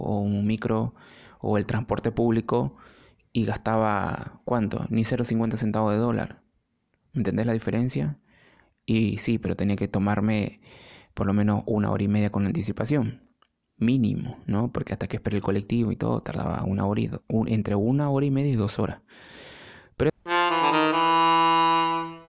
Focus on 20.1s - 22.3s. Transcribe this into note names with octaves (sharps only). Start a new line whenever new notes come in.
F3
E3
D3
D#3
E3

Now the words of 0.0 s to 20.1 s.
o un micro o el transporte público y gastaba, ¿cuánto? Ni 0,50 centavos de dólar. ¿Me entendés la diferencia? Y sí, pero tenía que tomarme por lo menos una hora y media con anticipación. Mínimo, ¿no? Porque hasta que esperé el colectivo y todo tardaba una hora y entre una hora y media y dos horas. Pero